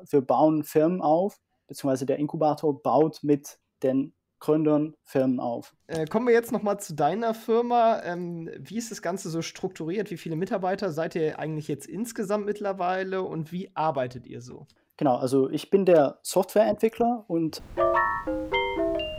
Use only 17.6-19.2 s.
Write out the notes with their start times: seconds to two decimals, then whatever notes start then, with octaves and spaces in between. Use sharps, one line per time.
17.77 F4 C#5 D#5 E5 D6
17.94 A#5 B5 C#6 E6 A6 A#6
18.27 D#4 C5
18.52 G4 B4 A#5 C7 G7
18.76 E4 G4 E5
18.95 D#5 F7